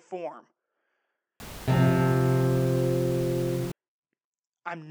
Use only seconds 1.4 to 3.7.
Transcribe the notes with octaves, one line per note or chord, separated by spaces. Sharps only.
C3 F3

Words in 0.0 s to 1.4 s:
form?